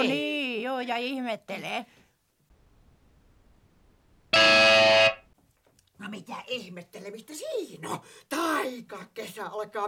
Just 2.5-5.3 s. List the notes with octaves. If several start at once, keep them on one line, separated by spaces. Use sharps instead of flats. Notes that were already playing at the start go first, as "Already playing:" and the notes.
C#5 E5